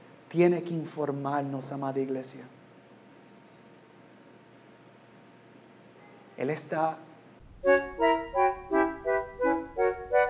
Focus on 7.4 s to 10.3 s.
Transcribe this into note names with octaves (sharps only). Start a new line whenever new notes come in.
C#4 F#4 C#5
E4 A#4 E5 A#5
F#4 C#5 G5 B5
C#4 E4 G4
G4 B4 E5 B5
C#4 E4 B4
F#4 A#4 C#5 F#5
B4 D5 F#5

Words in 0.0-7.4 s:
tiene que informarnos, amada iglesia. Él está